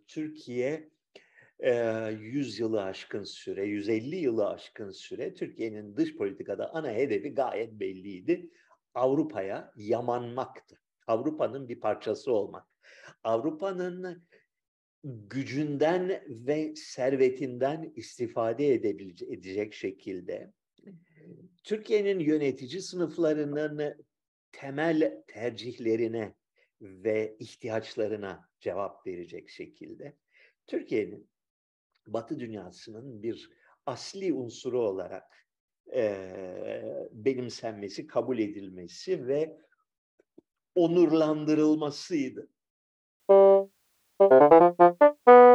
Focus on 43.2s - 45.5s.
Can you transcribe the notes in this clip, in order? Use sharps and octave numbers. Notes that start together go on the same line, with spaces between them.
G3
G3
C3
D3
E3
F3
F3
D4
B3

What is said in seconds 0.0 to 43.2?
Türkiye 100 yılı aşkın süre, 150 yılı aşkın süre Türkiye'nin dış politikada ana hedefi gayet belliydi. Avrupa'ya yamanmaktı. Avrupa'nın bir parçası olmak. Avrupa'nın gücünden ve servetinden istifade edebilecek edecek şekilde Türkiye'nin yönetici sınıflarının temel tercihlerine ve ihtiyaçlarına cevap verecek şekilde Türkiye'nin Batı dünyasının bir asli unsuru olarak e, benimsenmesi, kabul edilmesi ve onurlandırılmasıydı.